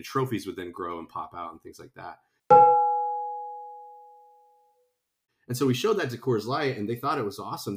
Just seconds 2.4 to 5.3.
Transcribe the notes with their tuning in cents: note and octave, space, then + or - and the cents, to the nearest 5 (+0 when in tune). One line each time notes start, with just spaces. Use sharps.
B4 +0 G#5 +0